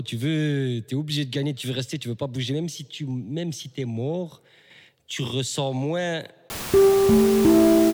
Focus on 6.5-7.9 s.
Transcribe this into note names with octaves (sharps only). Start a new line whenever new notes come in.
G4
A3
E4